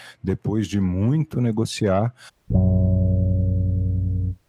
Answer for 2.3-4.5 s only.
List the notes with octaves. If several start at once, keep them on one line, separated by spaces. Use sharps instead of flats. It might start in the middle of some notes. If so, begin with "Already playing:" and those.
A#1 F#2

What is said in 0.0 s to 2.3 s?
depois de muito negociar,